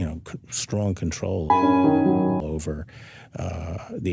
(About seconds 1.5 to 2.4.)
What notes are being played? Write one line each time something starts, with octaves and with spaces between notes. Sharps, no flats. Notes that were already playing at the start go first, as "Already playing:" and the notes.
Already playing: F#2 G#5 B5
C#4
D#3
F#3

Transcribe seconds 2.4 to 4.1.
over uh, the